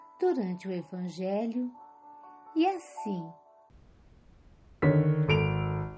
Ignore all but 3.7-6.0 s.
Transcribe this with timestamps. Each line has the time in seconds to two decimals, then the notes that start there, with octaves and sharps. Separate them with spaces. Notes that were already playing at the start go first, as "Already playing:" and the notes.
4.82 D3 D#3 C#5 B6
5.28 G#1 A4 D7 F7